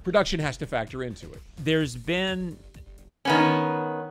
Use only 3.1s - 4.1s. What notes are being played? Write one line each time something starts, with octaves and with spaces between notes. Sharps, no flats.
D#3 B3 C#4